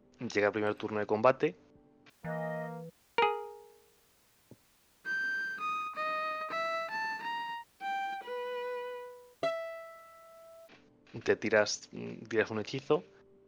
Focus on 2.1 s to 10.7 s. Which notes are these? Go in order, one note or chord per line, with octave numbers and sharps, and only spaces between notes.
E3 A#3 D#5
G#4 A#4
G6
D#6
D#5
E5
A5
A#5
G5
B4
E5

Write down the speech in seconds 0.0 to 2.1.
llega el primer turno de combate,